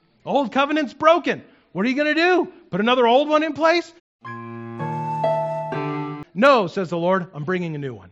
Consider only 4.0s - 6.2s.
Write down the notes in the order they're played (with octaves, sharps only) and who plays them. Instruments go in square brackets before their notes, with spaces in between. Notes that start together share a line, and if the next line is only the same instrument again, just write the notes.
[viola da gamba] A#2 [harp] C6 G#6 D7
[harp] D#3 [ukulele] C#5 [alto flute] A5
[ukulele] E5
[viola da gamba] D3 [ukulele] G4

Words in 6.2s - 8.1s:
No, says the Lord, I'm bringing a new one.